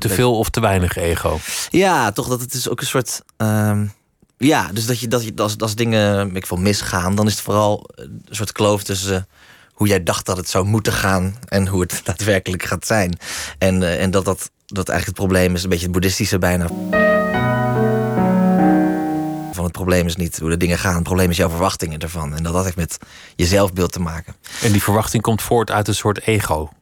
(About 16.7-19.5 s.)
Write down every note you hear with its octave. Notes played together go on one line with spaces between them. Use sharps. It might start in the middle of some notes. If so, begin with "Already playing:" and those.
Already playing: G#2 F#3
A3 D#5
B2 F#5
A3
F#3
D#3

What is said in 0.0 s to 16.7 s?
Te veel of te weinig ego? Ja, toch dat het is ook een soort... Um, ja, dus dat je, dat je als, als dingen ik veel misgaan, dan is het vooral een soort kloof tussen hoe jij dacht dat het zou moeten gaan en hoe het daadwerkelijk gaat zijn. En, uh, en dat dat dat eigenlijk het probleem is, een beetje het boeddhistische bijna